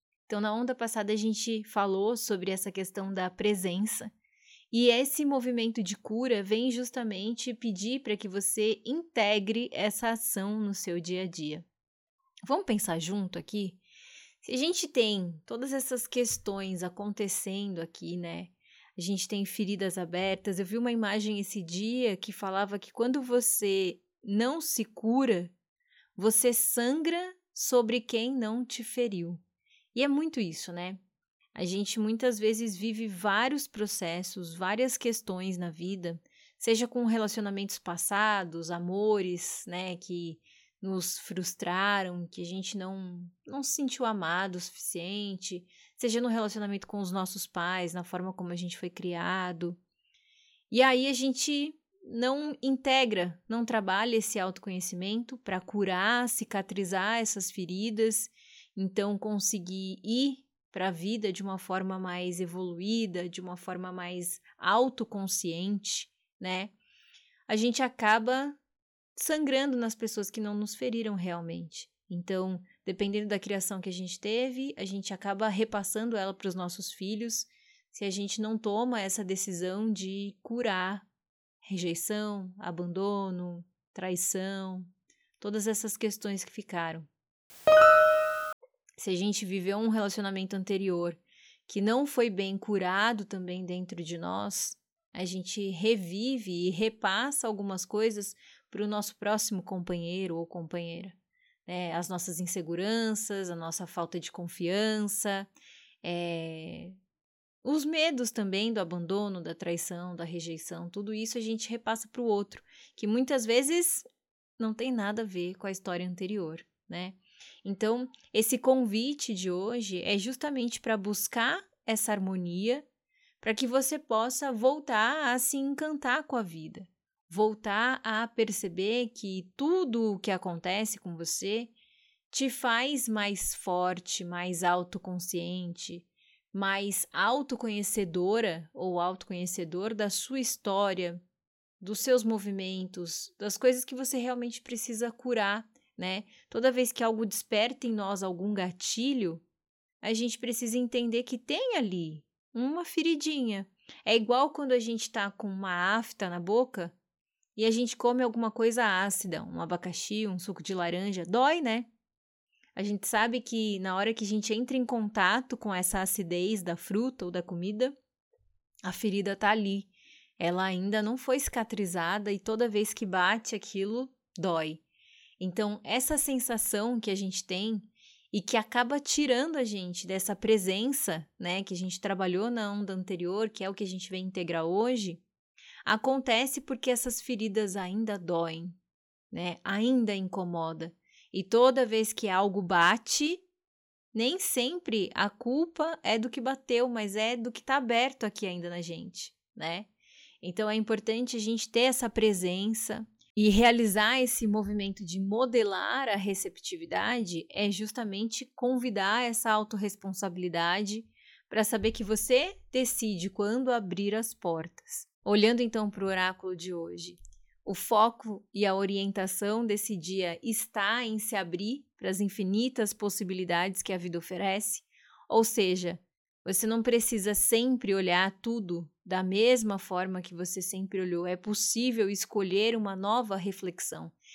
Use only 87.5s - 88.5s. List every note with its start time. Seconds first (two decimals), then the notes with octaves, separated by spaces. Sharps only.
87.67 D#5
87.72 D#6
87.77 F#6
87.81 E6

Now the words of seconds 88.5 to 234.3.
Se a gente viveu um relacionamento anterior que não foi bem curado também dentro de nós, a gente revive e repassa algumas coisas para o nosso próximo companheiro ou companheira. É, as nossas inseguranças, a nossa falta de confiança, é, os medos também do abandono, da traição, da rejeição, tudo isso a gente repassa para o outro, que muitas vezes não tem nada a ver com a história anterior, né? Então, esse convite de hoje é justamente para buscar essa harmonia, para que você possa voltar a se encantar com a vida, voltar a perceber que tudo o que acontece com você te faz mais forte, mais autoconsciente, mais autoconhecedora ou autoconhecedor da sua história, dos seus movimentos, das coisas que você realmente precisa curar, né? Toda vez que algo desperta em nós algum gatilho, a gente precisa entender que tem ali uma feridinha. É igual quando a gente está com uma afta na boca e a gente come alguma coisa ácida, um abacaxi, um suco de laranja, dói, né? A gente sabe que na hora que a gente entra em contato com essa acidez da fruta ou da comida, a ferida tá ali. Ela ainda não foi cicatrizada e toda vez que bate aquilo, dói. Então, essa sensação que a gente tem e que acaba tirando a gente dessa presença, né, que a gente trabalhou na onda anterior, que é o que a gente vem integrar hoje, Acontece porque essas feridas ainda doem, né? Ainda incomoda. E toda vez que algo bate, nem sempre a culpa é do que bateu, mas é do que está aberto aqui ainda na gente, né? Então é importante a gente ter essa presença e realizar esse movimento de modelar a receptividade é justamente convidar essa autorresponsabilidade para saber que você decide quando abrir as portas. Olhando então para o oráculo de hoje, o foco e a orientação desse dia está em se abrir para as infinitas possibilidades que a vida oferece, ou seja, você não precisa sempre olhar tudo da mesma forma que você sempre olhou. É possível escolher uma nova reflexão.